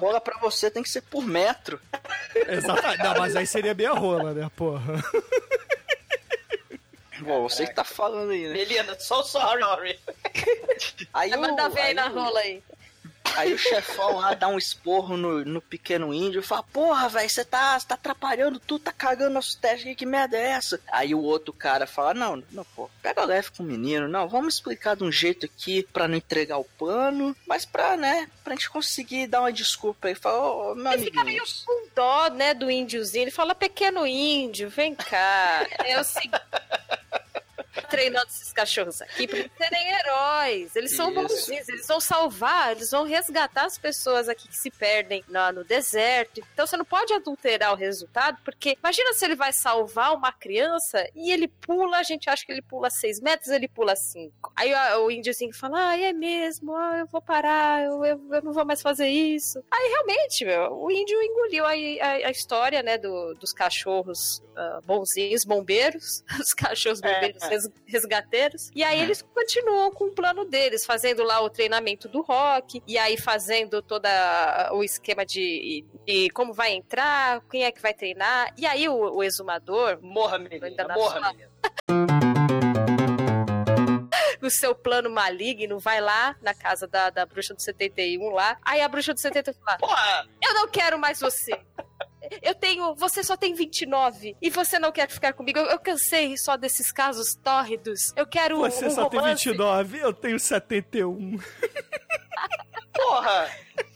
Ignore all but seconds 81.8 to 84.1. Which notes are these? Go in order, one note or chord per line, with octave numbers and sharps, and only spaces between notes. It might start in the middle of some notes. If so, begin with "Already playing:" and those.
F3
D3
B2
D3
C3
B2
A2
B2
C3
B2
C3
A2
G#2
A2
B2
B2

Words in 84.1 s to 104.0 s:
o seu plano maligno, vai lá na casa da, da bruxa do 71 lá. Aí a bruxa do 71 fala: Porra! Eu não quero mais você. Eu tenho. Você só tem 29 e você não quer ficar comigo. Eu, eu cansei só desses casos tórridos. Eu quero Você um só tem romance. 29, eu tenho 71. Porra!